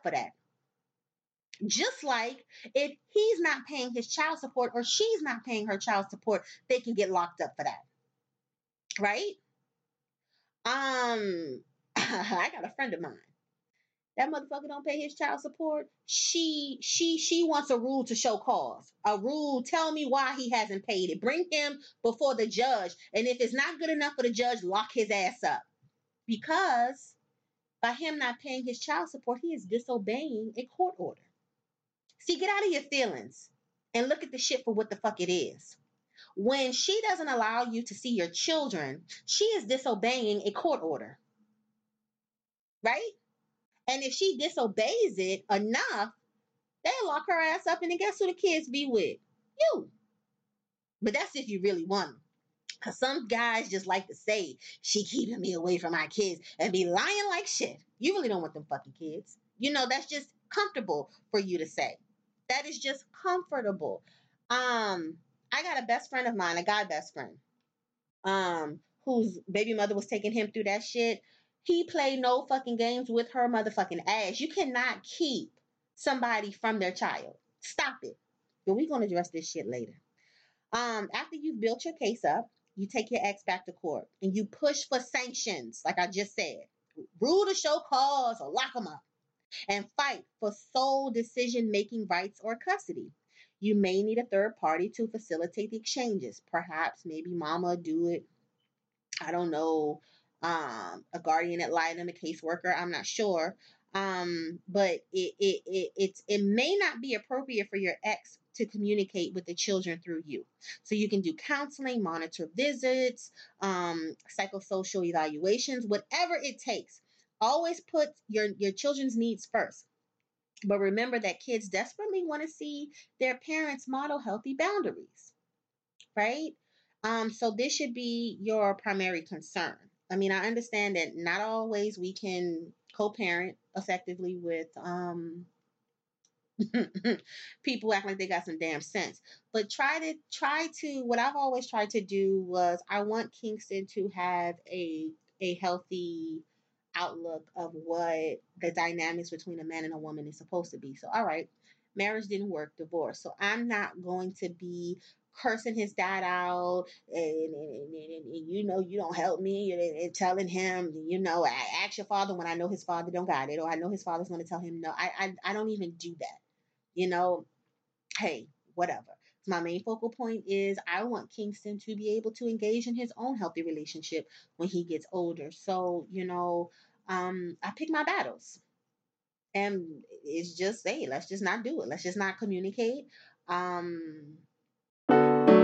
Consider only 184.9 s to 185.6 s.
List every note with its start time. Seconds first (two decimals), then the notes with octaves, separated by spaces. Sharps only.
185.09 D3 B3 F#4 A4
185.47 F#3 A3 D4